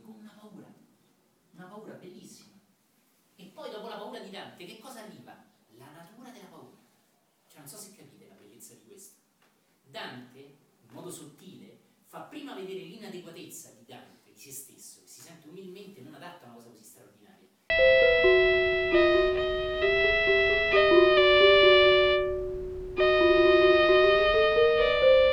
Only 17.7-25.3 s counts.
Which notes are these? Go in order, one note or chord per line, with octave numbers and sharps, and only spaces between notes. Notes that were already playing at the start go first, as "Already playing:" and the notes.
Already playing: E5
C5
B4
F#4
F4 D#5
F#4
D#5
G4 E5
G#4
G4
G#4
G4 D#5
F4
F#4
F#4 D5
G4
F#4
F#4
F#4 D#5
F4
F#4
F4
F#4
F4
F#4
F4
F#4
G4
G#4
A4
A#4
B4 D5
C5